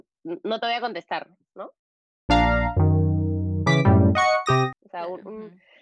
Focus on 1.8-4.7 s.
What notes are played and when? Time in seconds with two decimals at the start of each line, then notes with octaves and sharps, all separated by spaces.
2.29 A#1 D4 F5 A#5
2.77 F#2 D#3
3.66 C#3 E3 D6 B6
3.85 F#2 A2 G3
4.15 D#5 F#5 C#6 C#7
4.46 C3 G4 D#6 A#6